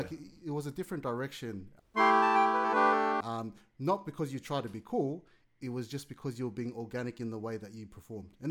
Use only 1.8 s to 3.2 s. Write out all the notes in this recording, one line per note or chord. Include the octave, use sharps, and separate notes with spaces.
A3 E4 G4 C6
A5
G5
B4
A4
A3 D4 G4 B4
A4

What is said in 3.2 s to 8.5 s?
Um, not because you tried to be cool. It was just because you were being organic in the way that you performed, and